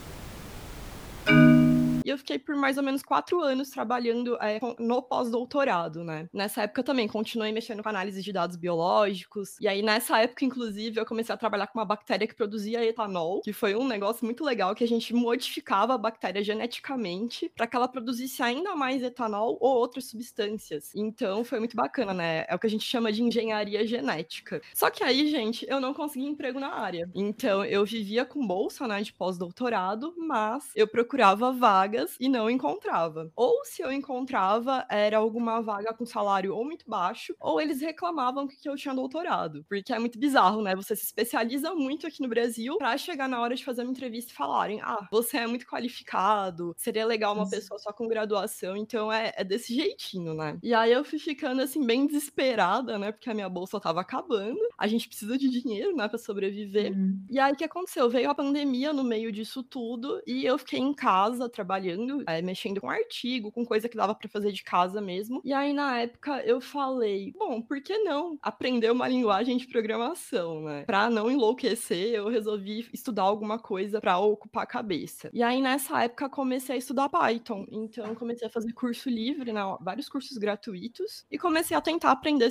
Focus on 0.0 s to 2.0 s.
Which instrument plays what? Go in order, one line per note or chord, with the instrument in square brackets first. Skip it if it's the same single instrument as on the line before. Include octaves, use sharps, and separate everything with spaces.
[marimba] D#3 B3 D#4 G#4 D#5 F#6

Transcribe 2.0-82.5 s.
E eu fiquei por mais ou menos quatro anos trabalhando é, no pós-doutorado, né? Nessa época também continuei mexendo com análise de dados biológicos. E aí, nessa época, inclusive, eu comecei a trabalhar com uma bactéria que produzia etanol, que foi um negócio muito legal que a gente modificava a bactéria geneticamente para que ela produzisse ainda mais etanol ou outras substâncias. Então, foi muito bacana, né? É o que a gente chama de engenharia genética. Só que aí, gente, eu não consegui emprego na área. Então, eu vivia com bolsa, né, de pós-doutorado, mas eu procurava vagas e não encontrava. Ou se eu encontrava, era alguma vaga com salário ou muito baixo, ou eles reclamavam que eu tinha doutorado. Porque é muito bizarro, né? Você se especializa muito aqui no Brasil para chegar na hora de fazer uma entrevista e falarem: ah, você é muito qualificado, seria legal uma pessoa só com graduação. Então, é, é desse jeitinho, né? E aí eu fui ficando, assim, bem desesperada, né? Porque a minha bolsa tava acabando. A gente precisa de dinheiro, né, para sobreviver. Uhum. E aí o que aconteceu? Veio a pandemia no meio disso tudo e eu fiquei em casa trabalhando, é, mexendo com artigo, com coisa que dava para fazer de casa mesmo. E aí na época eu falei, bom, por que não aprender uma linguagem de programação, né? Para não enlouquecer, eu resolvi estudar alguma coisa para ocupar a cabeça. E aí nessa época comecei a estudar Python. Então comecei a fazer curso livre, né, vários cursos gratuitos e comecei a tentar aprender